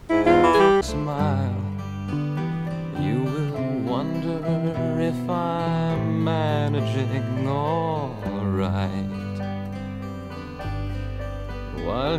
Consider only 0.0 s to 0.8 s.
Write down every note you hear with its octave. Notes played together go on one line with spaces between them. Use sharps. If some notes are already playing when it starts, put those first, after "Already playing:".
G#2 E4
E2 F4
E3
G#4
G3 G4